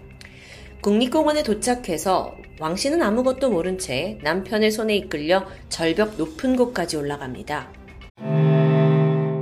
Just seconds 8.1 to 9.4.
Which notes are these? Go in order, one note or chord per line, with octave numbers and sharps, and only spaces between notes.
C3 D#3 A3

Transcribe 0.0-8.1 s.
국립공원에 도착해서 왕 씨는 아무것도 모른 채 남편의 손에 이끌려 절벽 높은 곳까지 올라갑니다.